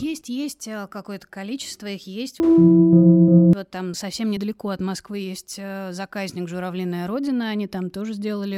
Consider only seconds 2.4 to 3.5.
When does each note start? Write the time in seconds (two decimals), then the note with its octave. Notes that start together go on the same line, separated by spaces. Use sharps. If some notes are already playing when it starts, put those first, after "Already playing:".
Already playing: E4
2.58 F3
2.93 F3
3.28 F3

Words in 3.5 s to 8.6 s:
Вот там совсем недалеко от Москвы есть заказник «Журавлиная Родина», Пушкина, они там тоже сделали